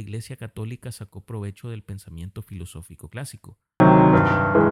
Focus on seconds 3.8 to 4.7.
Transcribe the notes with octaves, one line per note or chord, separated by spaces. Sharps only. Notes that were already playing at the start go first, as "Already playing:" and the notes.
Already playing: D2 C3 D#3 F#3
G2
E3 G#3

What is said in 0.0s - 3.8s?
Iglesia Católica sacó provecho del pensamiento filosófico clásico.